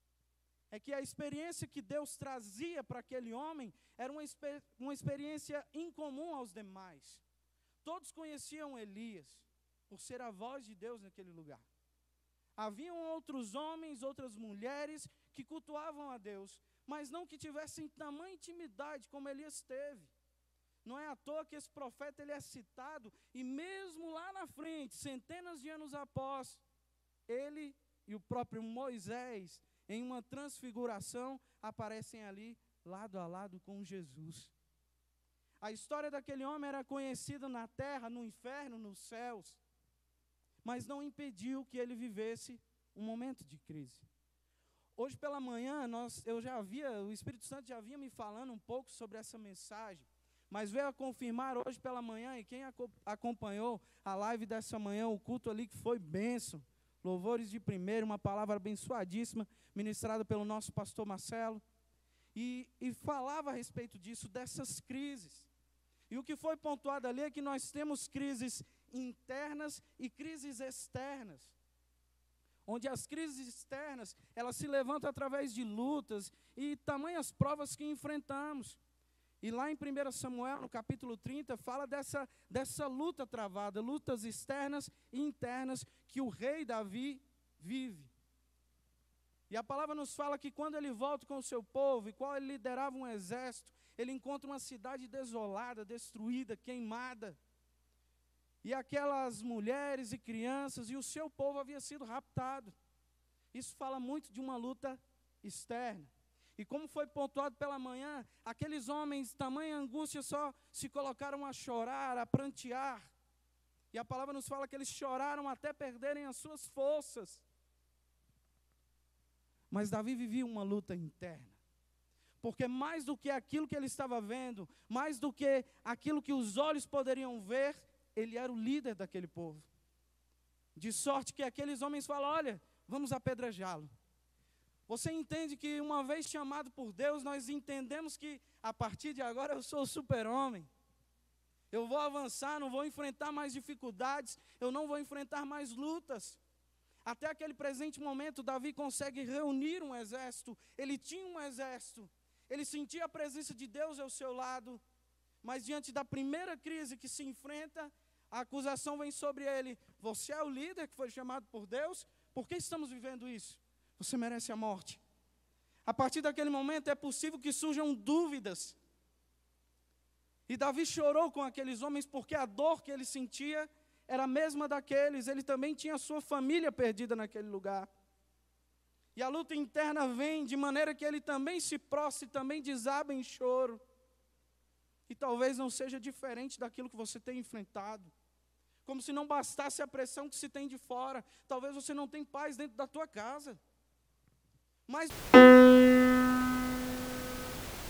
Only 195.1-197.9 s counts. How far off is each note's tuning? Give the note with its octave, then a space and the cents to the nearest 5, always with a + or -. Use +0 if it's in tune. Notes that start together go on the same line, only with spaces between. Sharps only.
B3 +40